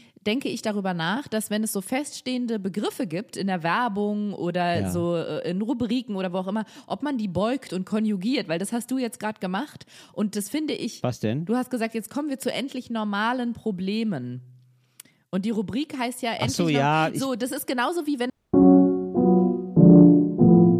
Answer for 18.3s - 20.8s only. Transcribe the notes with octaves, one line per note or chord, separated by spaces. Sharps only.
F#3 C#4 F#4
F#3 B3 F4
D3 F3 G#3 D4 F#4
A2 F3 B3 F4